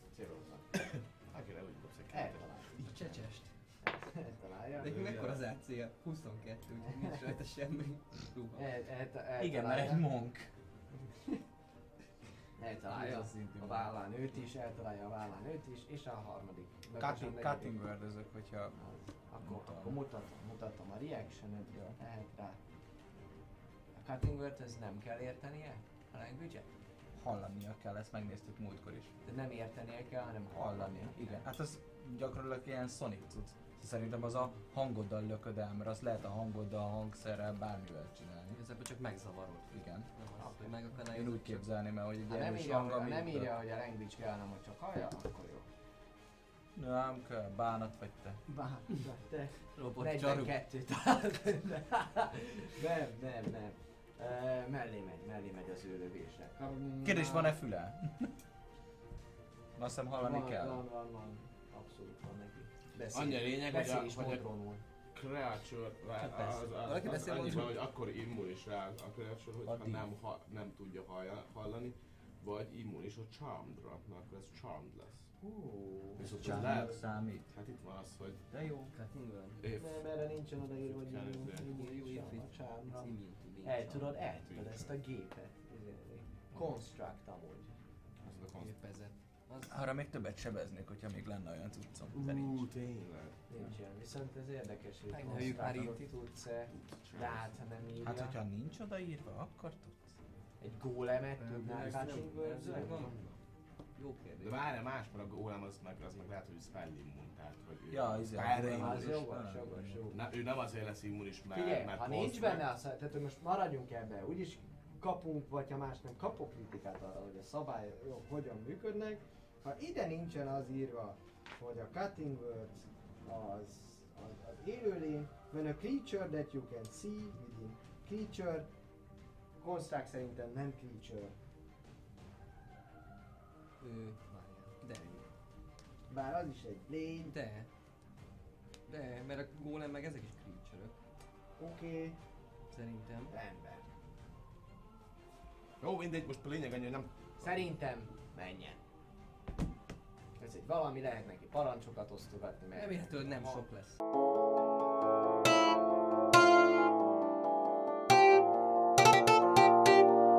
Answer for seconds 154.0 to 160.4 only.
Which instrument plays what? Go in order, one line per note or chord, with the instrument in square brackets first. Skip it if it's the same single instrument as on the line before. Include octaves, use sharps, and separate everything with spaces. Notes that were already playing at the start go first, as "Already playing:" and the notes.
Already playing: [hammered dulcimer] E3 A3
C#3
A3
A3
A3
A2
F3
[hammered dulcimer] A2 [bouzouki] E4
[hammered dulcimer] A3
F3
A2
[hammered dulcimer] D4 [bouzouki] F4
[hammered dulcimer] D4
E3
G3
D4
E3
D4
D4
[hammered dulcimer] F3 [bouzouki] G4
[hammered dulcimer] A#2
A#2
F3
[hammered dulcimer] A#2 [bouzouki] G4
[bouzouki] A4
G4
[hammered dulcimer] A#2
[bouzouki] A4
[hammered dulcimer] F3
[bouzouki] G4
[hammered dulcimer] A#2
[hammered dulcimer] D4 [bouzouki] G4
[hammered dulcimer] A#3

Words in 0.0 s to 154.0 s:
céloznak. Akire úgy dobsz egy. Eltalálja. Csecsest. Eltalálja. De mekkora az AC-ja? 22, úgyhogy nincs rajta semmi. Ruha. El, el, Igen, mert egy monk. Eltalálja Ez a vállán őt is, eltalálja a vállán őt is, és a harmadik. Cutting, cutting word hogyha Az. Akkor, Mutatom. akkor mutatom, mutatom a reaction Jó. lehet rá. A cutting word ez nem kell értenie? A language hallania kell, ezt megnéztük múltkor is. De nem értenie kell, hanem Hallani, hallania. igen. Hát az gyakorlatilag ilyen Sonic cucc. Szerintem az a hangoddal lököd el, mert azt lehet a hangoddal, hangszerrel, bármivel csinálni. Igazából csak megzavarod. Igen. Nem az, hogy megakadályozod. Én úgy képzelném el, hogy egy Ha nem erős írja, hang, ha ami nem írja, hogy a language kell, hanem hogy csak hallja, akkor jó. Nem kell, bánat vagy te. Bár, te Robot csaru. 42 talált. Nem, nem, nem. Uh, mellé megy, mellé megy az ő lövésre. Kérdés, van-e füle? Azt hiszem hallani van, kell. Van, van, van. Abszolút van neki. Beszél, Annyi a lényeg, hogy a- beszél is hogy a-. Creature, Hát persze. az, az, az, beszél annyiban, hogy akkor immunis rá a creature, hogyha Addig. nem, ha, nem tudja hallja, hallani, vagy immunis a charmedra, akkor ez charmed lesz. Hú. Viszont az Csak lehet, számít. hát itt van az, hogy De jó. Cutting word. if, Nem, erre nincsen odaírva, hogy immun- a being El charmed. tudod, el tudod ezt a gépet. izélni. Construct amúgy. az. Gépezet. Az Arra még többet sebeznék, hogyha még lenne olyan cuccom. De nincs. Ú, tényleg. Nincs ilyen. Viszont ez érdekes, hogy Megnőjük már itt. tudsz-e, de hát ha nem írja. Hát, hogyha nincs odaírva, akkor tudsz. Egy gólemet tudnál van. Jó De kérdés. várj, más, mert a golem az meg, az meg lehet, hogy spell immun, tehát hogy ő Ja, izé, a spellre Az immunis. jogos, jogos, jogos. Na, ő nem azért lesz immunis, mert, Figyelj, mert ha nincs benne az, tehát hogy most maradjunk ebbe, úgyis kapunk, vagy ha más nem, kapok kritikát arra, hogy a szabályok hogyan működnek. Ha ide nincsen az írva, hogy a cutting words az, az, az élőlény, when a creature that you can see within creature, construct szerintem nem creature, Ő, várjál. De. bár az is egy lény, De. De, mert a golem meg ezek is creature Oké, okay. Szerintem. rendben. Jó, mindegy, most a lényeg annyi, hogy nem... Szerintem menjen. Ez egy valami, lehet neki parancsokat osztogatni, mert... Remélhetőleg nem sok lesz